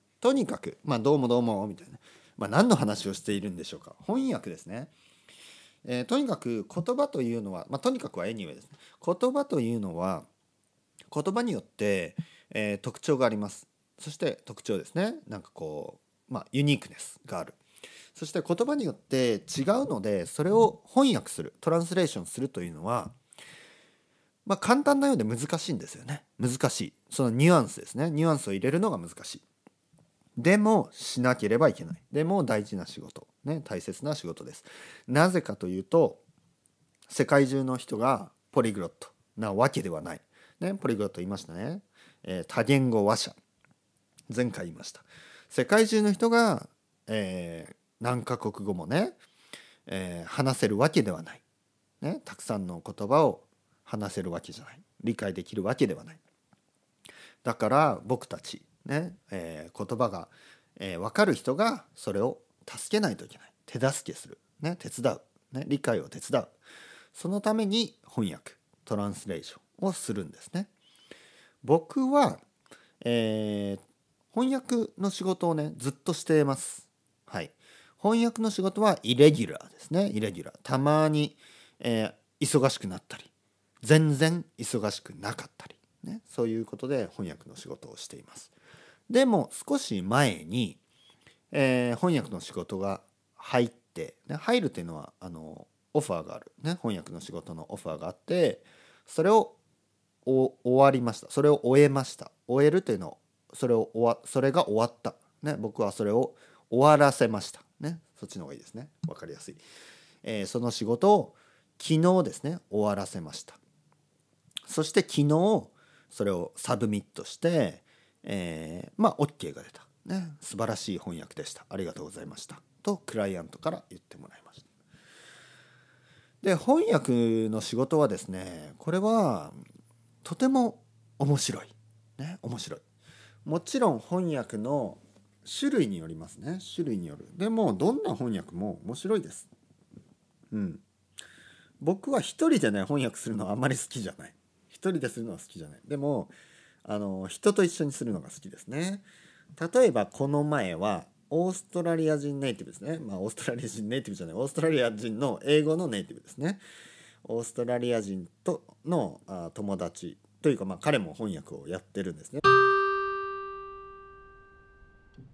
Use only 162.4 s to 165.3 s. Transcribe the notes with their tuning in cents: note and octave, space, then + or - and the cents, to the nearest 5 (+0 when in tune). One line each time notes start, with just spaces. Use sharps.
G4 +0 D#6 +0